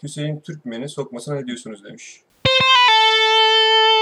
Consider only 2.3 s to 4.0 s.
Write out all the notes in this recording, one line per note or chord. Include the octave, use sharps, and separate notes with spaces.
C5
C5
B4
A4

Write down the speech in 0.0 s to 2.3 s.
Hüseyin Türkmen'i sokmasına ne diyorsunuz demiş.